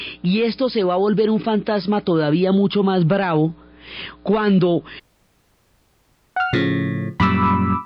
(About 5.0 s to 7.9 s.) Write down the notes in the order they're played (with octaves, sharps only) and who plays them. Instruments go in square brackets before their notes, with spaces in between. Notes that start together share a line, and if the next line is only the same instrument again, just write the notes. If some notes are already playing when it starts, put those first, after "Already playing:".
[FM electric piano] F#5 F6
[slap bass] A2 [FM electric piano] C#3 F3
[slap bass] F#2 A#2 G3 [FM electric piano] B5 D6 E6